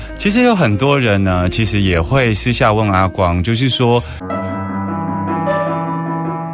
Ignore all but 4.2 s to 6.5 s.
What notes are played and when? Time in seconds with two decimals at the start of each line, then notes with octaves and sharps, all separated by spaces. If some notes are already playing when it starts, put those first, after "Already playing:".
Already playing: F#2
4.30 G2 E5
4.49 G2
4.69 G2
4.88 E3
5.08 G2
5.27 E3
5.47 E3 D5
5.66 E3
5.85 E3
6.06 E3
6.25 E3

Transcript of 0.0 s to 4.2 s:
其实有很多人呢，其实也会私下问阿光，就是说，